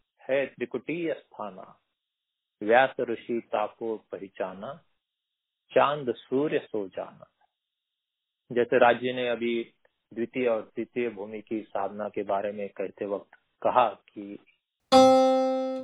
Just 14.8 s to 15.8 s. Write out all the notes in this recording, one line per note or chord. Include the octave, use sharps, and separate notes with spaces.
C4